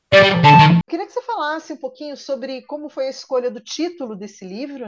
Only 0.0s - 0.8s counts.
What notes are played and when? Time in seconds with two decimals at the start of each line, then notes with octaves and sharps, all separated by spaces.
0.12 G3 D5
0.23 G3
0.44 D3 A5
0.59 D#3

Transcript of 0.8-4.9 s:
Queria que você falasse um pouquinho sobre como foi a escolha do título desse livro,